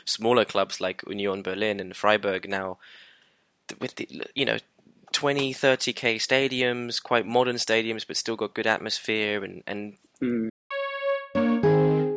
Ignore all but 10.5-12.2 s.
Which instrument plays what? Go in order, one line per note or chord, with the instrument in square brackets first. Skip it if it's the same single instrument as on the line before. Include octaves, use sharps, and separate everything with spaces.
[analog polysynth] C#5
[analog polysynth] A#3 C#5 [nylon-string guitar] D4
[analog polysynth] D#3 C4 [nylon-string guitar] G#4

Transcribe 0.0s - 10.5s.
smaller clubs like Union Berlin and Freiburg now, with the you know 20, 30 k stadiums, quite modern stadiums, but still got good atmosphere, and and Mm.